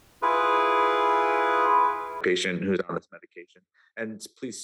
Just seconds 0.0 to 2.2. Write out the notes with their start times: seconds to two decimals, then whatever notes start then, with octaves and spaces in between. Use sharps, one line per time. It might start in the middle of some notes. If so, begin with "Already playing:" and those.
0.22 E4 F4 G#4 B4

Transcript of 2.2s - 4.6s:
patient who's on this medication, and please